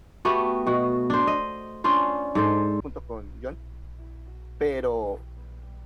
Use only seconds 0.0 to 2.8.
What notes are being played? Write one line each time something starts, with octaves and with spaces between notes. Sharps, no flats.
A3 B3 F#4 G4
B2 F#4
D4 C5
D#5
C#4 D4 F4 C5
G#2 A4 C5